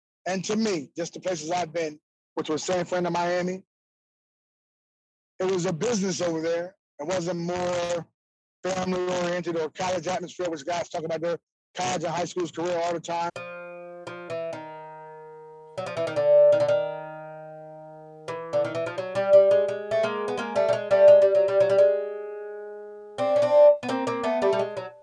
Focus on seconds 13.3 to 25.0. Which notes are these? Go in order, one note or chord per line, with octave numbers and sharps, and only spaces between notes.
F3
F3
E3
D#3
F#3
F3
E3
D#3
D3
D#3
D3
D#3
E3
D3
D#3
E3
F3
F#3
G3
G3
G#3
G#3
A3
G#3 A#3
B3
G#3 A#3
G3 A3
G3
G#3
G3 A3
G#3
G3
F#3
G3
F#3
G3
G#3
C4 D4
C#4
C4 D4
B3
A#3 C4
A#3 C4
A3 B3
G3 A3
G3
G#3
F#3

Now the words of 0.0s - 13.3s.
And to me, just the places I've been, which was San Fran to Miami, it was a business over there. It wasn't more family oriented or college atmosphere, which guys talk about their college and high school's career all the time.